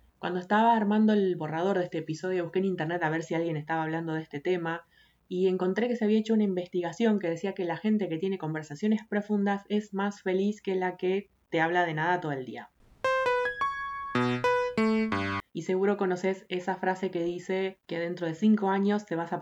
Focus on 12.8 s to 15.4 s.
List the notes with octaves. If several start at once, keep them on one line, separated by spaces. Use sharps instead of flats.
C5
B4
G#6
C#6
B2
B4
A3
G2